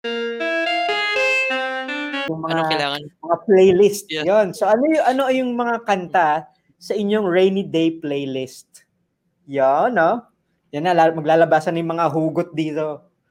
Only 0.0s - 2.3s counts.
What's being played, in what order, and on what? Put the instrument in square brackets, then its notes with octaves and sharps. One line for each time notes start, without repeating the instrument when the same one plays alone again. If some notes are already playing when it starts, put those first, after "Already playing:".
[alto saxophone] A#3
E4
F5
G#4
C5
C4
D4
C#4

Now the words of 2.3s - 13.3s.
Yung mga, Anong kailangan? mga playlist. Yeah. Yon. So, ano yung, ano yung mga kanta sa inyong rainy day playlist? Yan, no? Yan na, lal- maglalabasan ng mga hugot dito.